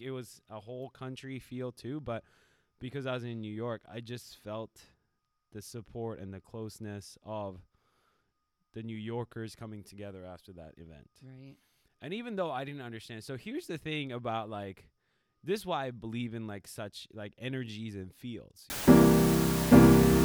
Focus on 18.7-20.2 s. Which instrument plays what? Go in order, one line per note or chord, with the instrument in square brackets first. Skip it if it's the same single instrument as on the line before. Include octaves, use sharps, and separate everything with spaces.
[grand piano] C2 C3 E3 A#3
C2 C3 E3 A#3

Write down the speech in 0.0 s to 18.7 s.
it was a whole country feel too, but because I was in New York, I just felt the support and the closeness of the New Yorkers coming together after that event. Right. And even though I didn't understand, so here's the thing about like this is why I believe in like such like energies and fields.